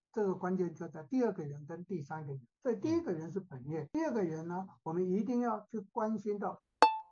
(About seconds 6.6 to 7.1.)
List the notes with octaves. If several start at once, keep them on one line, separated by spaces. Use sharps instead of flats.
A5